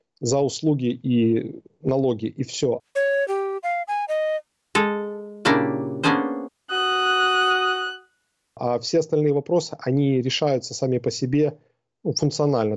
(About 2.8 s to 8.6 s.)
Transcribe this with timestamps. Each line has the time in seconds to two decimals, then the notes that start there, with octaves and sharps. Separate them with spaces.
2.95 C#5
3.28 G4
3.63 F5
3.88 G#5
4.08 D#5
4.75 G#3 A4
5.45 A#2 C#3 A#3 D4 E4 G4
6.03 A#3 B3 C#4 D4 G#4 C5
6.71 F#4 D#6 F#6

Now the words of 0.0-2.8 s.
за услуги и налоги, и все.